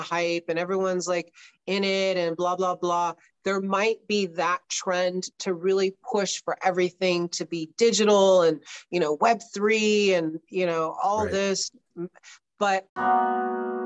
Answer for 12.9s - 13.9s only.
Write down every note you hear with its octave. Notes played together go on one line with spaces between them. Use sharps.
G#3 A#3 B3 F#4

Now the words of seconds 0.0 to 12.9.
hype and everyone's like in it and blah blah blah there might be that trend to really push for everything to be digital and you know web 3 and you know all right. this but